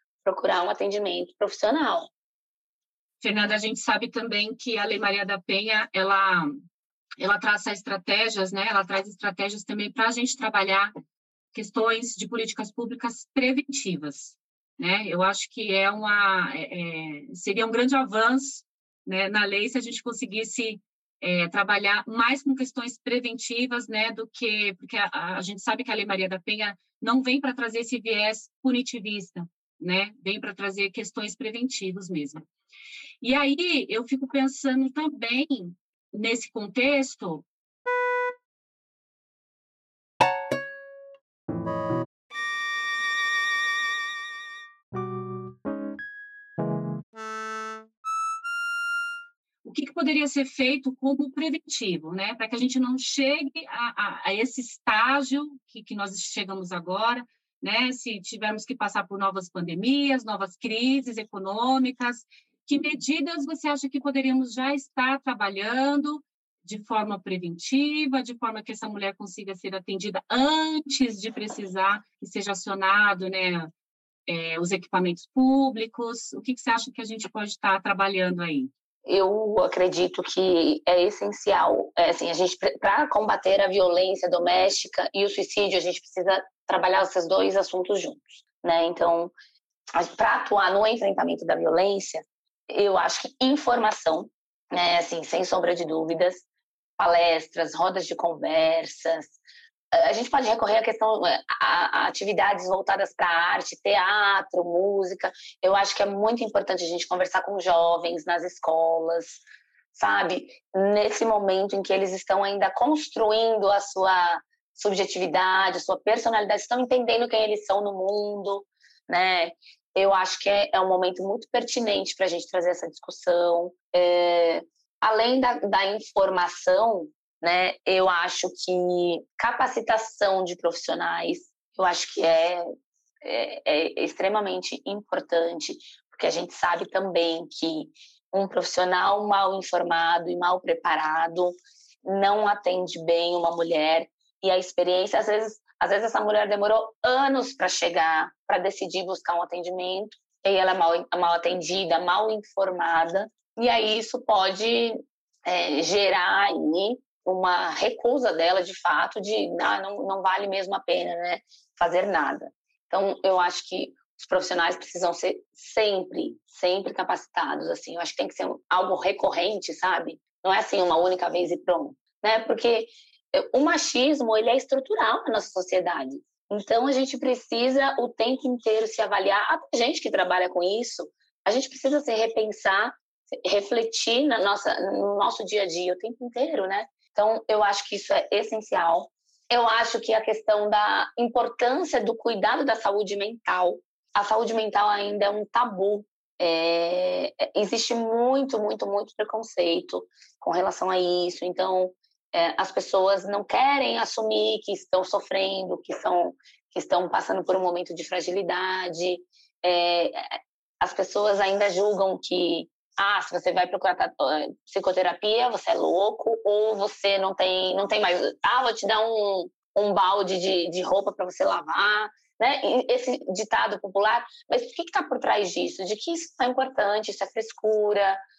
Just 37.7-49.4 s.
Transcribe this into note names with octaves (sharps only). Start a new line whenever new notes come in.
B4
C#5 F#5 A5 A#5
C#5
F2 A2 E3
C#5 D#5 B5
B2 E3
D6 A#6
B2 G3 F#4 D6
G#3 C#4 D#4
G#6
C#3 E3 G#3 A#3
A3
E6
F6